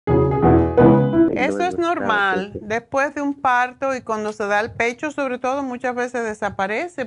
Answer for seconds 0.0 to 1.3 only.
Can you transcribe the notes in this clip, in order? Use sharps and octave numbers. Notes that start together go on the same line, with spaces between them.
E2 C#3 F#3 G#4
G#4
E2 B2 B3 E4
C#3 E3 G#3 B3 B4
E4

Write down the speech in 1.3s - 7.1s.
Eso es normal. Después de un parto y cuando se da el pecho, sobre todo, muchas veces desaparece